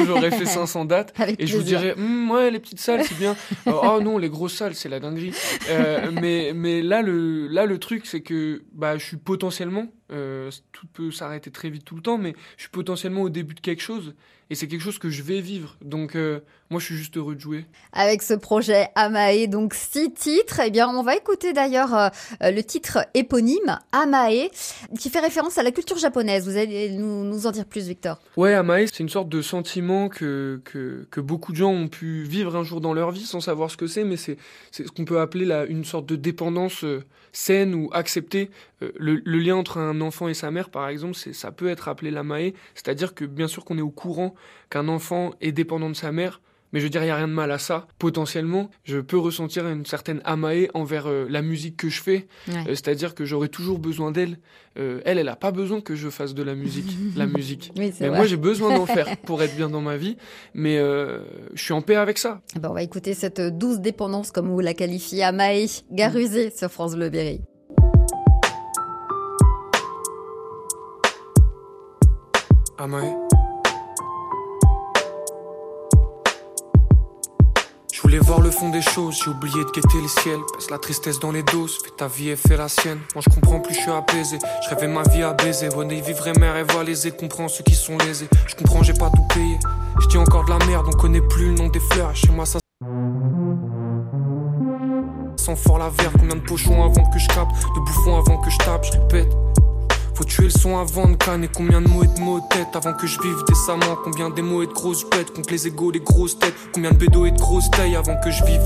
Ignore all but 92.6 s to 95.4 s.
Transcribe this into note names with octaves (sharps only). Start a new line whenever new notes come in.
B2
C3
F3
A#2
C#3
D3
C4
D#2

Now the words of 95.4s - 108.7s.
sent fort la verre. Combien de pochons avant que je capte, de bouffons avant que je tape, je répète. Faut tuer le son avant de canner. Combien de mots et de mots tête avant que je vive décemment? Combien des mots et de grosses bêtes contre les égaux, les grosses têtes? Combien de bédos et de grosses tailles avant que je vive